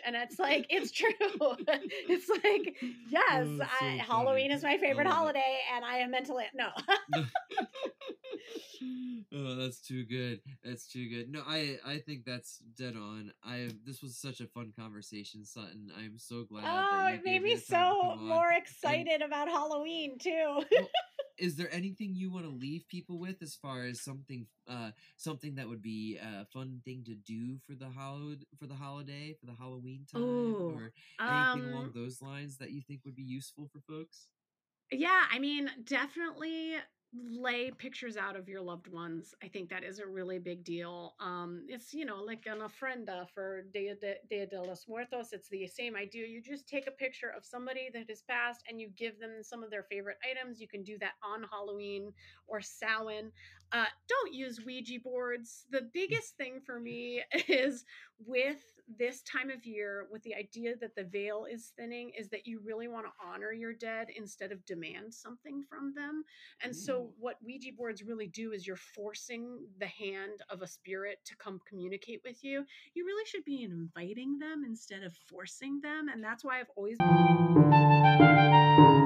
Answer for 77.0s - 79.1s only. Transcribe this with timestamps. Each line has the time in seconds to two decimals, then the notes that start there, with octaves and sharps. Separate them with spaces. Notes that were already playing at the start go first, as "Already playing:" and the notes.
Already playing: F3 G5
77.08 E3
77.56 D3
77.72 A5
77.88 A5
78.03 G5
78.20 D3 F5
78.36 G5
78.51 A#5
78.78 D3
78.83 C#3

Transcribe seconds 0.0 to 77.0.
And it's like, it's true. it's like, yes, oh, so I, Halloween is my favorite holiday and I am mentally, no. oh, that's too good. That's too good. No, I, I think that's dead on. I, this was such a fun conversation, Sutton. I'm so glad. Oh, it made me so more excited and, about Halloween too. well, is there anything you want to leave people with as far as something uh something that would be a fun thing to do for the holiday for the holiday for the halloween time Ooh, or anything um, along those lines that you think would be useful for folks? Yeah i mean definitely lay pictures out of your loved ones. I think that is a really big deal. Um, it's, you know, like an ofrenda for Dia de, Dia de los Muertos. It's the same idea. You just take a picture of somebody that has passed and you give them some of their favorite items. You can do that on Halloween or Samhain. Uh, don't use Ouija boards. The biggest thing for me is with this time of year, with the idea that the veil is thinning, is that you really want to honor your dead instead of demand something from them. And so so what Ouija boards really do is you're forcing the hand of a spirit to come communicate with you. You really should be inviting them instead of forcing them, and that's why I've always